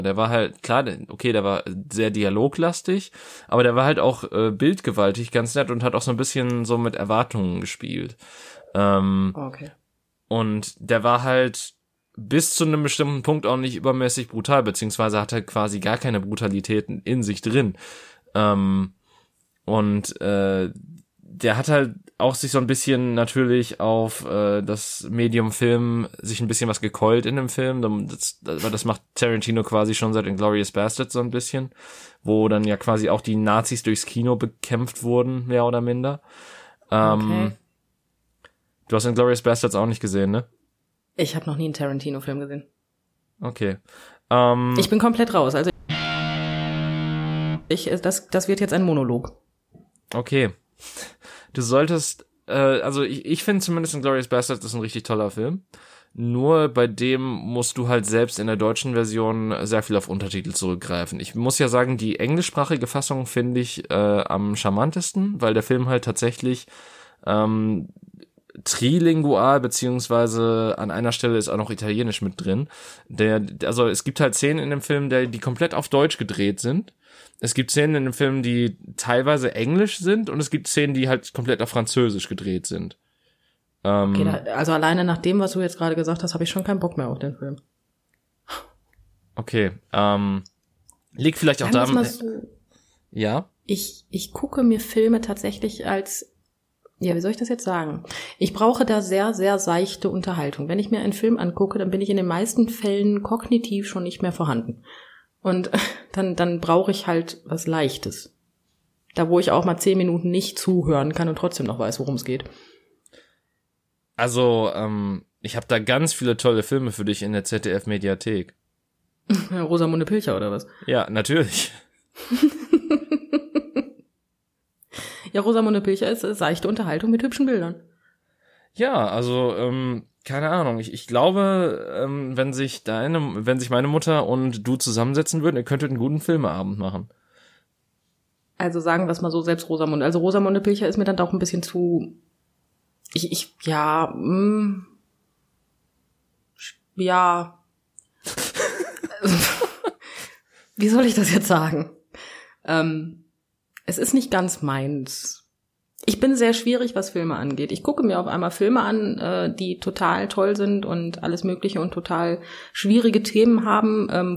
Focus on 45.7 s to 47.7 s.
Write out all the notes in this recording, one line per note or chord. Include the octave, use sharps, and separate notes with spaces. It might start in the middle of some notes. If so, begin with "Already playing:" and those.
D#2 F5